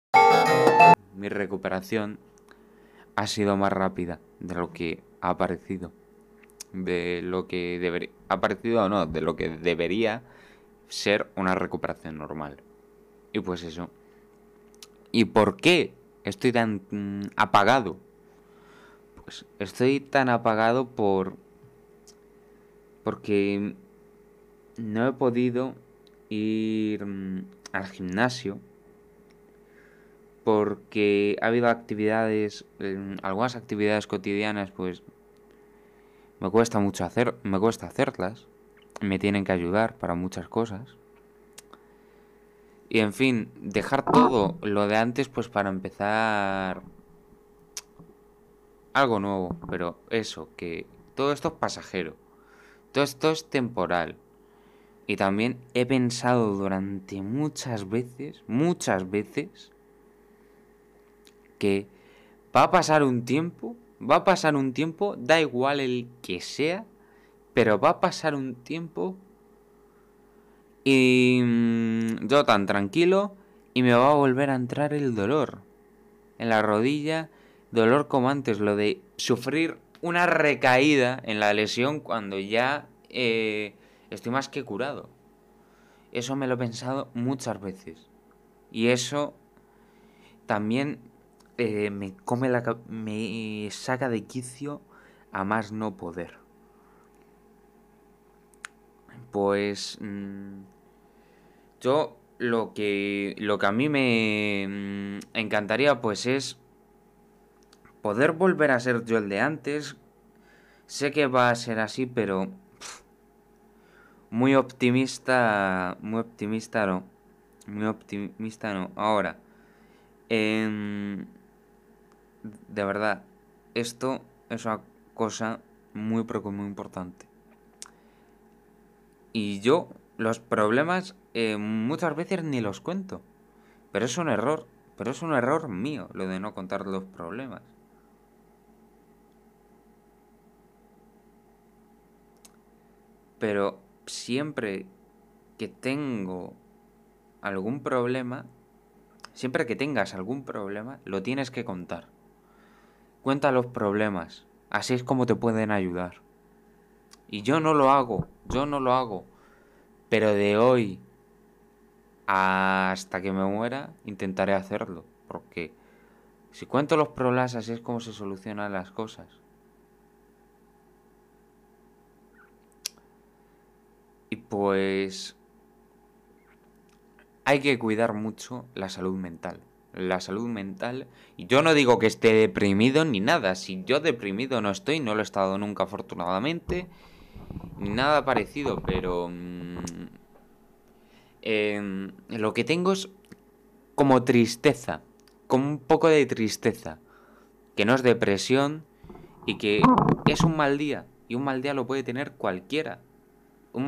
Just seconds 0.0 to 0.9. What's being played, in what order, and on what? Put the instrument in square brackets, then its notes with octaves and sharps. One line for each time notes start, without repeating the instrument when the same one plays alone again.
[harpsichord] C#3 A#3 [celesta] G5 A5 C#7
[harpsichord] A3 B3 C#4
C3 D#3 D#5
[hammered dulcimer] A5
[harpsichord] F2 C#3 E3 [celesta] F5 E7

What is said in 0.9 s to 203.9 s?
mi recuperación ha sido más rápida de lo que ha parecido. De lo que debería. Ha parecido o no, de lo que debería ser una recuperación normal. Y pues eso. ¿Y por qué estoy tan apagado? Pues estoy tan apagado por... Porque no he podido ir mm, al gimnasio. Porque ha habido actividades, algunas actividades cotidianas, pues me cuesta mucho hacer, me cuesta hacerlas. Me tienen que ayudar para muchas cosas. Y en fin, dejar todo lo de antes pues para empezar algo nuevo. Pero eso, que todo esto es pasajero. Todo esto es temporal. Y también he pensado durante muchas veces, muchas veces, que va a pasar un tiempo, va a pasar un tiempo, da igual el que sea, pero va a pasar un tiempo y mm, yo tan tranquilo y me va a volver a entrar el dolor. En la rodilla, dolor como antes, lo de sufrir una recaída en la lesión cuando ya eh, estoy más que curado. Eso me lo he pensado muchas veces. Y eso también eh, me come la me saca de quicio a más no poder. Pues mm, yo lo que, lo que a mí me mm, encantaría pues es poder volver a ser yo el de antes. Sé que va a ser así, pero muy optimista, muy optimista no, muy optimista no. Ahora, em, de verdad, esto es una cosa muy, pero muy importante. Y yo los problemas eh, muchas veces ni los cuento. Pero es un error. Pero es un error mío lo de no contar los problemas. Pero siempre que tengo algún problema, siempre que tengas algún problema, lo tienes que contar. Cuenta los problemas. Así es como te pueden ayudar. Y yo no lo hago. Yo no lo hago. Pero de hoy hasta que me muera intentaré hacerlo. Porque si cuento los problemas así es como se solucionan las cosas. Y pues hay que cuidar mucho la salud mental. La salud mental. Yo no digo que esté deprimido ni nada. Si yo deprimido no estoy, no lo he estado nunca afortunadamente. Ni nada parecido, pero... Mm, Em, lo que tengo es como tristeza, como un poco de tristeza, que no es depresión y que es un mal día, y un mal día lo puede tener cualquiera. Un